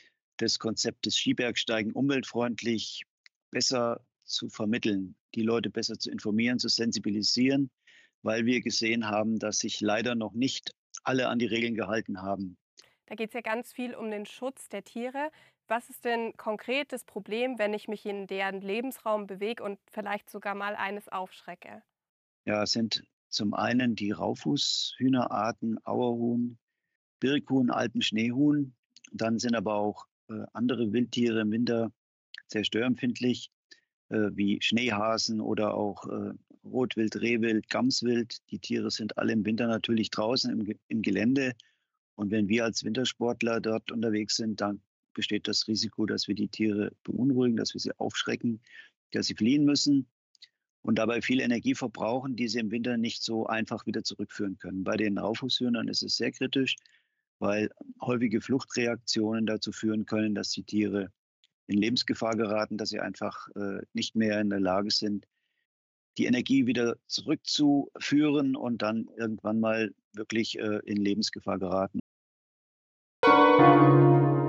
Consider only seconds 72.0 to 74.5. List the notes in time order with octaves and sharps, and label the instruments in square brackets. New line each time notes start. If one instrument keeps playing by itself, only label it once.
[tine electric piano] D4 A#4 [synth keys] B4 F#5 C#6
[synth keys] C#3 D#4 F4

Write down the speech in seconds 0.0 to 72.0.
des Konzeptes Skibergsteigen umweltfreundlich besser zu vermitteln, die Leute besser zu informieren, zu sensibilisieren, weil wir gesehen haben, dass sich leider noch nicht alle an die Regeln gehalten haben. Da geht es ja ganz viel um den Schutz der Tiere. Was ist denn konkret das Problem, wenn ich mich in deren Lebensraum bewege und vielleicht sogar mal eines aufschrecke? Ja, es sind zum einen die Raufußhühnerarten, Auerhuhn, Birkhuhn, Alpenschneehuhn. Dann sind aber auch äh, andere Wildtiere im Winter sehr störempfindlich, äh, wie Schneehasen oder auch äh, Rotwild, Rehwild, Gamswild. Die Tiere sind alle im Winter natürlich draußen im, im Gelände. Und wenn wir als Wintersportler dort unterwegs sind, dann besteht das Risiko, dass wir die Tiere beunruhigen, dass wir sie aufschrecken, dass sie fliehen müssen und dabei viel Energie verbrauchen, die sie im Winter nicht so einfach wieder zurückführen können. Bei den Raufußhühnern ist es sehr kritisch weil häufige Fluchtreaktionen dazu führen können, dass die Tiere in Lebensgefahr geraten, dass sie einfach äh, nicht mehr in der Lage sind, die Energie wieder zurückzuführen und dann irgendwann mal wirklich äh, in Lebensgefahr geraten.